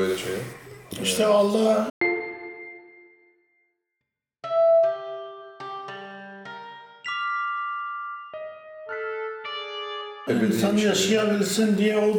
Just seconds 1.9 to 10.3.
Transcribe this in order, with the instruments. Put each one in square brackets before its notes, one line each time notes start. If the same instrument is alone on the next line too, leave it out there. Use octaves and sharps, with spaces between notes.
[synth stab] F4 A4 [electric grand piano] C7
[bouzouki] E5
G4
G4
G3
A#4
[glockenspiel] D6 F6 B6 F7
[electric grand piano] D#5
[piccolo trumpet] A4 [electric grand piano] F6 F#6 B6
[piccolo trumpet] G#4 [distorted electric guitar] D5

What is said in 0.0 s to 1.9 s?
böyle şeye? İşte Allah